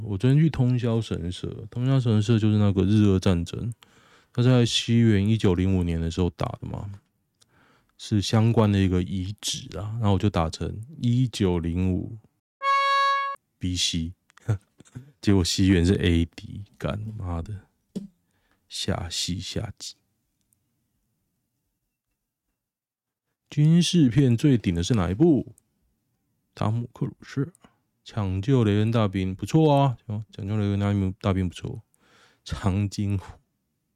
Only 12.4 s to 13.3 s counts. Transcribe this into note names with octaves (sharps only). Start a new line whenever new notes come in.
C#5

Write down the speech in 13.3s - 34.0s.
BC，结果西元是 AD，干妈的，下戏下集。军事片最顶的是哪一部？汤姆克鲁斯。抢救雷恩大兵不错啊，抢救雷恩大兵大兵不错。长津湖